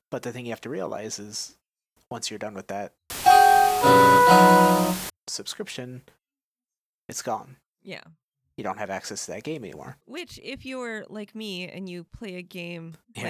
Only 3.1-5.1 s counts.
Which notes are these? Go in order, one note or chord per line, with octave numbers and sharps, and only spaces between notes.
F#4 G#4 G5
B1 G2 C#3 B4
F3 F#3 D#4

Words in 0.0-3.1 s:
But the thing you have to realize is once you're done with that